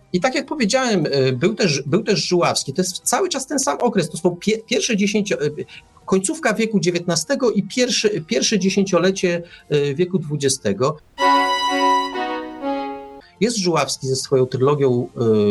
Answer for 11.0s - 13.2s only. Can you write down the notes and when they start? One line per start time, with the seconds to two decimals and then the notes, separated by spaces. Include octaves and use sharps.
11.19 C#4 F#4 B5
11.67 C#4 F#4
12.14 B3 D#4 F#4
12.62 C#4 G#4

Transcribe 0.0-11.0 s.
I tak jak powiedziałem, był też, był też Żuławski, to jest cały czas ten sam okres, to są pie, pierwsze dziesięcio, e, końcówka wieku XIX i pierwsze, pierwsze dziesięciolecie e, wieku XX.